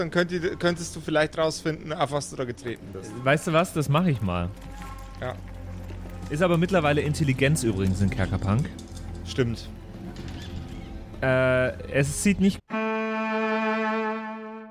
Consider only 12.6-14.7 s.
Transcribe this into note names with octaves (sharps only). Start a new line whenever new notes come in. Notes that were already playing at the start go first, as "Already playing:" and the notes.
A3 A4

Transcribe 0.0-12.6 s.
dann könnt könntest du vielleicht rausfinden, auf was du da getreten bist. Weißt du was? Das mache ich mal. Ja. Ist aber mittlerweile Intelligenz übrigens in Kerkerpunk. Stimmt. Äh, es sieht nicht